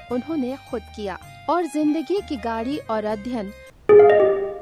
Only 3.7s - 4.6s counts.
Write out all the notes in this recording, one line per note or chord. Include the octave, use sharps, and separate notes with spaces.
G#4
F5
D#5
G4